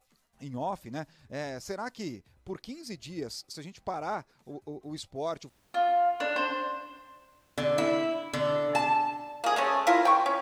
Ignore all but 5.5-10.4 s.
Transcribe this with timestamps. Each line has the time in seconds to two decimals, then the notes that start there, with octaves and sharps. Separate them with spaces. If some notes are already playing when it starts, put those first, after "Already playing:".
5.74 F4
6.20 D4
6.36 C5
7.58 D3
7.78 E4
8.33 D3
8.75 A5
9.44 A#3 G#4
9.56 G#3 A3 C#4
9.87 E4 F4 A#4
10.05 G5 C#6
10.26 C#4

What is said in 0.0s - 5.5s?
em off, né? É, será que por 15 dias, se a gente parar o, o, o, esporte, o